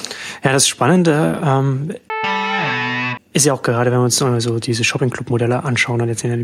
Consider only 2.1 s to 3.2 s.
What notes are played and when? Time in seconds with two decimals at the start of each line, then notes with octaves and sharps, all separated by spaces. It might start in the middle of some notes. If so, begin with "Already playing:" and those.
Already playing: A4
2.24 G3
2.67 B2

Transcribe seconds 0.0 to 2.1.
Ja, das Spannende ähm,